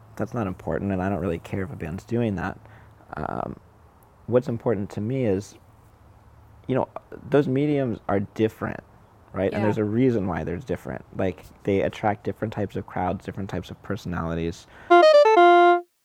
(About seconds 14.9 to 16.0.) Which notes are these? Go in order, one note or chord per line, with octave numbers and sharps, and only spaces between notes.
F4
D#5
D5
A4
F4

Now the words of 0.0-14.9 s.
that's not important, and I don't really care if a band's doing that. Um, what's important to me is you know, those mediums are different, right? And there's a reason why they're different. Like they attract different types of crowds, different types of personalities.